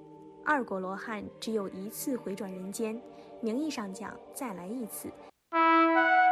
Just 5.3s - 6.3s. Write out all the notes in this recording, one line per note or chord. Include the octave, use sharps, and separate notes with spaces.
E4
F#5